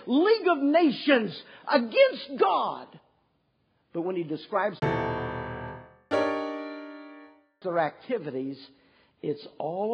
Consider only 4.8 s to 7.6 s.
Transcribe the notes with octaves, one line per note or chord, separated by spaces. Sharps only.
D#1 B2 E4 A4
D4 D#4 G4 A#4 C#5 D5